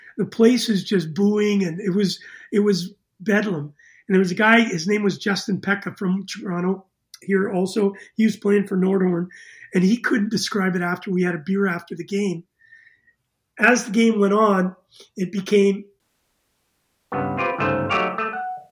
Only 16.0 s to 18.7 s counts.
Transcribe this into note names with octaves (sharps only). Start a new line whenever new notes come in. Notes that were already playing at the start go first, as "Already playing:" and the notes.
C#2 G2 B3
C4 F4 G4 B4
G1 C#2 G#2 A3 C5
F#3 A3 D#4 G4 C#5 F5
A3
F#5